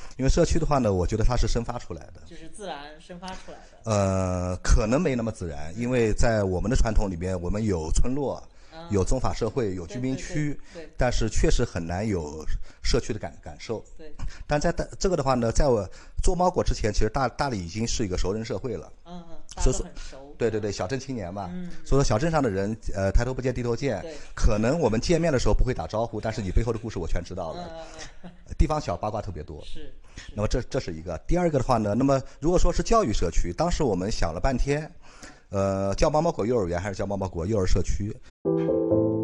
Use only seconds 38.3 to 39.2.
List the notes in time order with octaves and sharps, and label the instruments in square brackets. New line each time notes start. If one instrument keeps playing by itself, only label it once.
[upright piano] E3 G4 B4
E3 A4 C5
A2 A4 C5